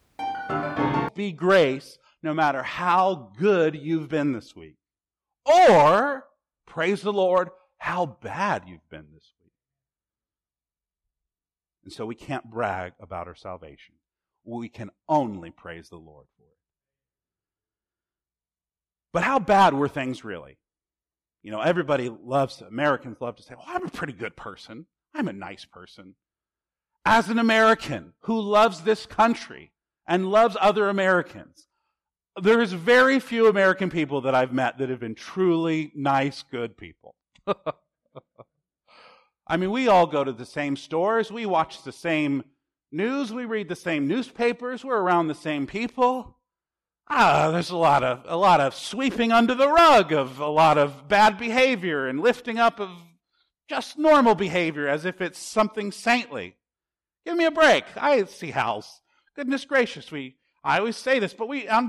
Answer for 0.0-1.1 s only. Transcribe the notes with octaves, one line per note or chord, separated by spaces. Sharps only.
G5
F#6
D#2 D4 G4 F5 E6 F#6
D5
C2 D3 A3 G#4 C5
F3 A#4 F5 A5 C#6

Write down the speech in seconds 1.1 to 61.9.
be grace no matter how good you've been this week. Or, praise the Lord, how bad you've been this week. And so we can't brag about our salvation. We can only praise the Lord for it. But how bad were things really? You know, everybody loves, Americans love to say, well, I'm a pretty good person. I'm a nice person. As an American who loves this country and loves other Americans, there is very few American people that I've met that have been truly nice, good people. I mean, we all go to the same stores. We watch the same news. We read the same newspapers. We're around the same people. Ah, there's a lot of, a lot of sweeping under the rug of a lot of bad behavior and lifting up of just normal behavior as if it's something saintly. Give me a break. I see Hal's. Goodness gracious, we, I always say this, but we, on